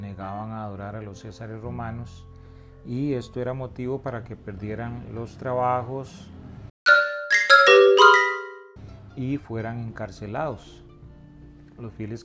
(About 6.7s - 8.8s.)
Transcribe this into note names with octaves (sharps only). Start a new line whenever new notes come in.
D5 F6 F#6
G#6 A#6 C7
C#5 E6 F6 G#6
G4 B4 A#6
G#4 B5 C6 D#6 F6
A#6 B6